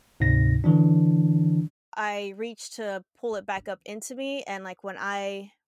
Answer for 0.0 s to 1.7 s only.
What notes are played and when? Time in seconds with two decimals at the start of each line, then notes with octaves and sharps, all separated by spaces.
0.20 D2 G#2 C3 D#4 A#6
0.64 D3 E3 F#3 D4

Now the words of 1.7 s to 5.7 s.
I reached to pull it back up into me, and like when I